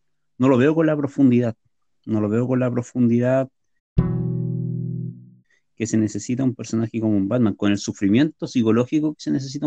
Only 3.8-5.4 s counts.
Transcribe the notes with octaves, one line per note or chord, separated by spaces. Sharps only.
B2 E3 F#3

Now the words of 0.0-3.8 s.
no lo veo con la profundidad, no lo veo con la profundidad